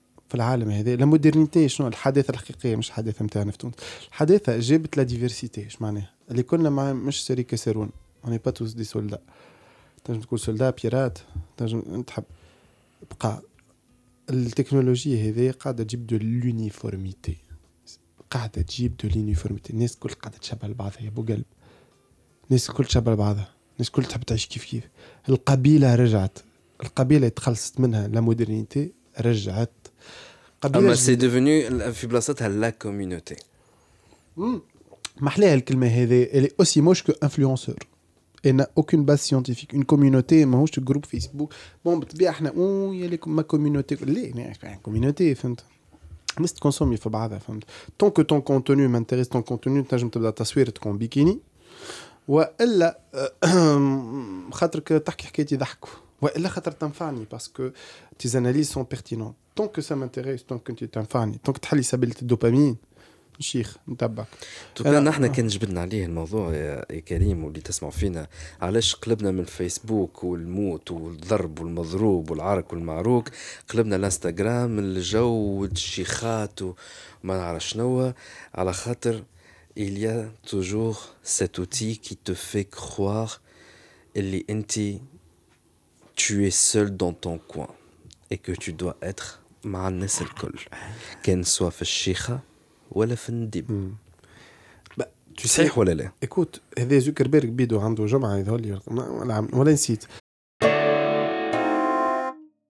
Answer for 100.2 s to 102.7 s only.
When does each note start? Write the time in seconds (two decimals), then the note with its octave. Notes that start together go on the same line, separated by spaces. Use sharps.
100.62 D3 A3 D4 E4 F#4 C#5 D5
101.53 C4 D#4 F4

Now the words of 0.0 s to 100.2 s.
في العالم هذا. لا مودرنيتي شنو؟ الحداثة الحقيقية مش الحداثه نتاعنا في تونس الحداثة جابت لا ديفرسيتي اش معناها؟ اللي كنا مع مش سري كسرون. اوني با توس دي سولدا تنجم تقول سولدا بيرات تنجم تحب بقى التكنولوجيا هذه قاعدة تجيب de l'uniformité. قاعدة تجيب de l'uniformité. الناس الكل قاعدة تشبه لبعضها يا أبو قلب. الناس الكل تشبه لبعضها. الناس الكل تحب تعيش كيف كيف. القبيلة رجعت. القبيلة تخلصت منها la modernité رجعت. قبيلة أما. c'est devenu في بلاصتها la community محلاها الكلمة هذه. Elle est aussi moche que influenceur elle n'a aucune base scientifique. Une communauté ماهوش groupe Facebook bon بالطبيعه إحنا اوه يا لكم ma community les community فهمت الناس ت consommer في بعضها فهمت tant que ton contenu m'intéresse ton contenu تنجم تبدا تصوير تكون بيكيني والا خاطرك تحكي حكايه يضحكوا والا خاطر تنفعني parce que tes analyses sont pertinentes tant que ça m'intéresse tant que أنت تنفعني tant que تحلي سبيله الدوبامين نشيخ نتبعك توكا نحن كان جبدنا عليه الموضوع يا كريم واللي تسمعوا فينا. علاش قلبنا من الفيسبوك والموت والضرب والمضروب والعرك والمعروك؟ قلبنا الانستغرام الجو والشيخات وما نعرف شنو على خاطر il y a toujours cet outil qui te fait croire اللي انت tu es seul dans ton coin et que tu dois être مع الناس الكل. كان سواء في الشيخة ولا في bah, tu صحيح ولا لا؟ écoute هذا زوكربيرغ بيدو عنده جمعة يظهر ولا عم- ولا نسيت.